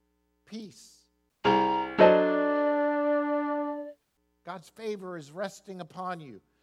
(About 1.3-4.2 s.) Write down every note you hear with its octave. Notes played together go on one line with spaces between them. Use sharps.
C2 G#4 A#5
F#3 D4 A4 C5 D5 D#5 A5